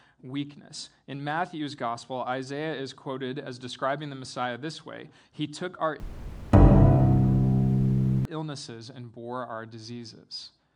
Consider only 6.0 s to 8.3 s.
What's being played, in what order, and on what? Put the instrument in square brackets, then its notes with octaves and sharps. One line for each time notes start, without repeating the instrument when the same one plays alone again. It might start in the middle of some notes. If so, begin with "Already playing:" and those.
[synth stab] G1 G2 [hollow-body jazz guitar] C2